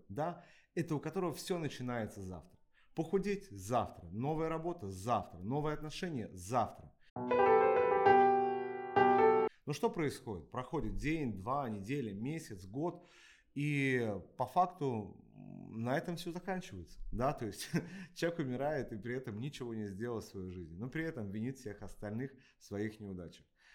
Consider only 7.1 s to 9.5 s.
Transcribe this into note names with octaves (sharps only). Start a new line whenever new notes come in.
B2
B4
G4
A4
C5
B4
G4
B2 G4
B2 G4
A4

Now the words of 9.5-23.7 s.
Но что происходит? Проходит день, два, неделя, месяц, год. И по факту на этом все заканчивается. Да? То есть человек умирает и при этом ничего не сделал в своей жизни. Но при этом винит всех остальных в своих неудачах.